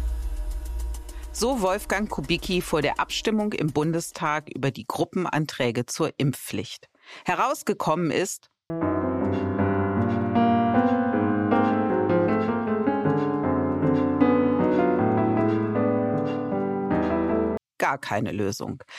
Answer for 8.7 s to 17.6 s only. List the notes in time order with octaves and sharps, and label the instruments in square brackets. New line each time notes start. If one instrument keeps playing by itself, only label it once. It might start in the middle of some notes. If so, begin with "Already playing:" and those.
Already playing: [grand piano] E3
[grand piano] F#2 [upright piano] D#4
[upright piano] C4
[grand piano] G2
G2
A#2
A#3
[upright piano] B3 [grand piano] C4
[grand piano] G#2
[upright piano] A#3 [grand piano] C4
[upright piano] A3
[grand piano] G#2 [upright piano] F#3
[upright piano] F3
[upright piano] A3 [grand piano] C4
[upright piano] A#3
[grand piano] G#3 [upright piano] A3
[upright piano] C#4
[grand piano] D3 [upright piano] C#4
[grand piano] F#2 [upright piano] C4
[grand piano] D3 [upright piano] C4
[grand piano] B3 [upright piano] C#4
[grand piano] F#3 [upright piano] D#4
[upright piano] F4
[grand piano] A2
[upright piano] E4
[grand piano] G#3 [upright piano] E4
[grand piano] B3 [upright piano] D4
[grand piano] D3
G3
[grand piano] E2 [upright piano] D#4
[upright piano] E4
[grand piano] A3 [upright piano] E4